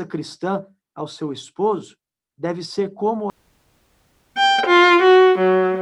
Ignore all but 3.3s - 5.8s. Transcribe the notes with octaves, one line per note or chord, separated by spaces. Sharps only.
G5
F4
F#4
F#3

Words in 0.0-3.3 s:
cristã ao seu esposo deve ser como